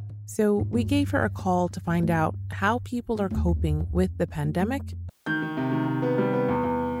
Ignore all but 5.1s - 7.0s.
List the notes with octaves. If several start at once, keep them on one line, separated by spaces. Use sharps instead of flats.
D#3 G6
D#3
C3
D#3
C3
B3
G3
B3
E2
E2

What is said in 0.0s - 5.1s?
So we gave her a call to find out how people are coping with the pandemic